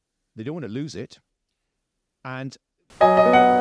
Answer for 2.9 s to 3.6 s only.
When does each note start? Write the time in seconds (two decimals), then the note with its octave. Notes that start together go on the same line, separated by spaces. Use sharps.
3.01 F#3 D#5 G#5
3.17 D#5
3.25 B3
3.33 F#5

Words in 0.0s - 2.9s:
they don't want to lose it. And